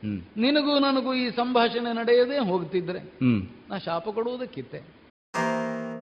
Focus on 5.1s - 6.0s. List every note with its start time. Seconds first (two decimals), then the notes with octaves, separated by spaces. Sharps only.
5.34 D#3 E3 A#3 G4 C5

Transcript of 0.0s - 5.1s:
ನಿನಗೂ ನನಗೂ ಈ ಸಂಭಾಷಣೆ ನಡೆಯದೇ ಹೋಗ್ತಿದ್ರೆ ನಾ ಶಾಪ ಕೊಡುವುದಕ್ಕಿತ್ತೆ.